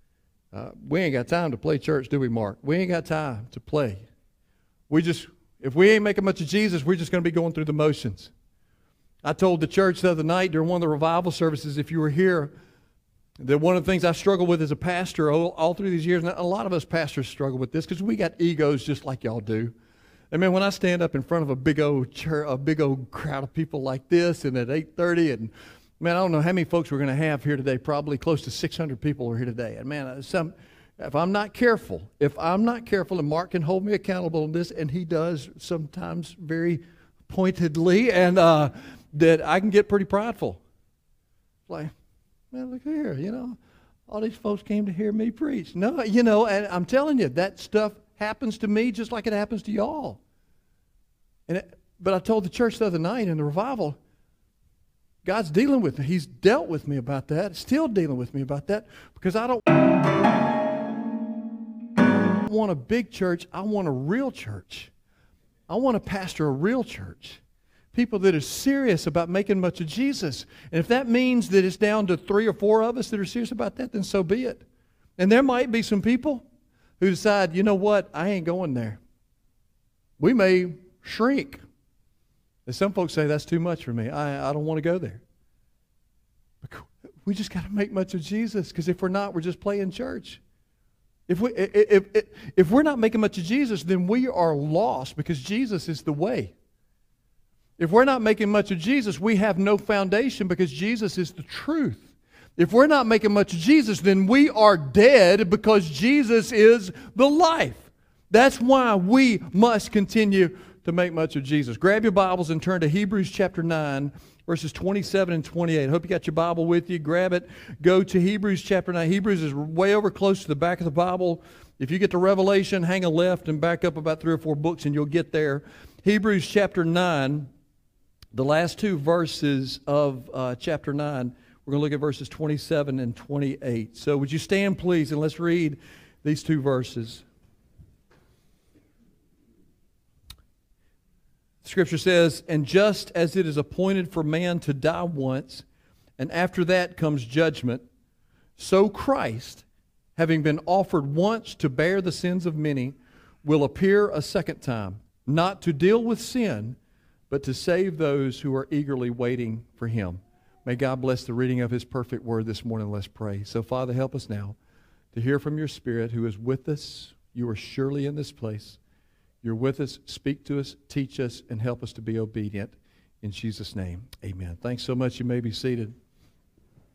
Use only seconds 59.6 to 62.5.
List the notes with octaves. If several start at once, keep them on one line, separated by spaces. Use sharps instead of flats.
G2 D3 F#3 C4 E4 D#5
F#2 C#3 G3 E4 D5
A3 A#3 C#4 D#5 F5 G#5
G#2 F#3 B3 D5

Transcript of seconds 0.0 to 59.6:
Uh, we ain't got time to play church, do we, Mark? We ain't got time to play. We just, if we ain't making much of Jesus, we're just going to be going through the motions. I told the church the other night during one of the revival services, if you were here, that one of the things I struggle with as a pastor all, all through these years, and a lot of us pastors struggle with this because we got egos just like y'all do. I mean, when I stand up in front of a big old church, a big old crowd of people like this, and at 8:30, and Man, I don't know how many folks we're going to have here today. Probably close to 600 people are here today. And man, uh, some, if I'm not careful, if I'm not careful, and Mark can hold me accountable on this, and he does sometimes very pointedly, and uh, that I can get pretty prideful. Like, man, look here, you know, all these folks came to hear me preach. No, you know, and I'm telling you, that stuff happens to me just like it happens to y'all. And it, but I told the church the other night in the revival, God's dealing with me. He's dealt with me about that, still dealing with me about that, because I don't